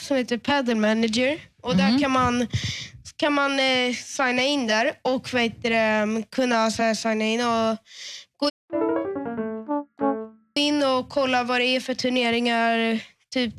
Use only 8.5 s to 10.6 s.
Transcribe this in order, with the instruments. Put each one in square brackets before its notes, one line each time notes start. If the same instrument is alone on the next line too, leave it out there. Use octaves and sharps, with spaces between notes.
[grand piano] D4 [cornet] E4
[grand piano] A4
A#4
C#5
G4
C#4
A#3
A3
[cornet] D4
[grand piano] A3 [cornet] C#4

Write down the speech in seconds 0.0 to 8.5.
som heter Paddle Manager och där kan man, kan man eh, signa in där och vad heter det, kunna så här, signa in och gå